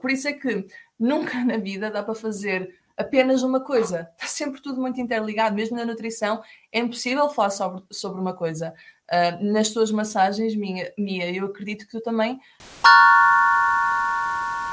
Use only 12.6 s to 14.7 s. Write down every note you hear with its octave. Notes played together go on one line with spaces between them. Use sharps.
A#5 C#6 F6 F#6 A6